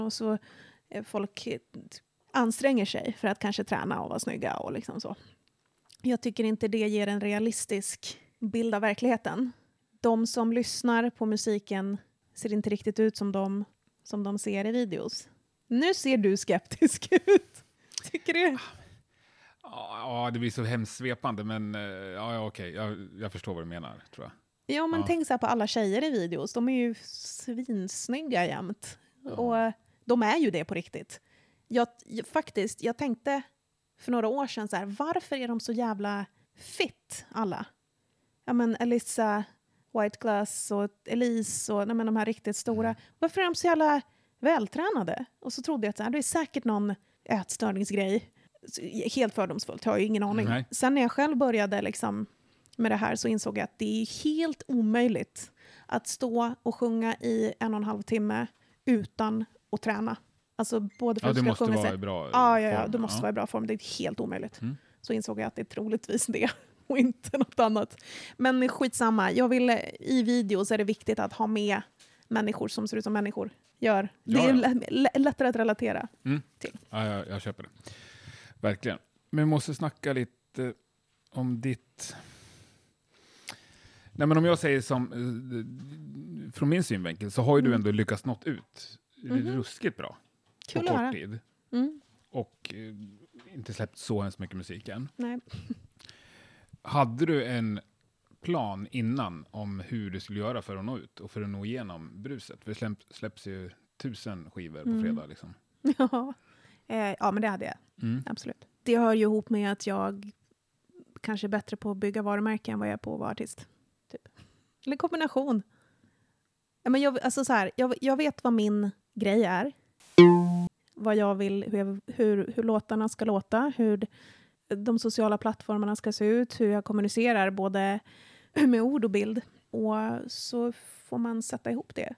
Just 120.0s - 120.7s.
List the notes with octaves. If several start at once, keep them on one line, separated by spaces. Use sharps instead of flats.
F3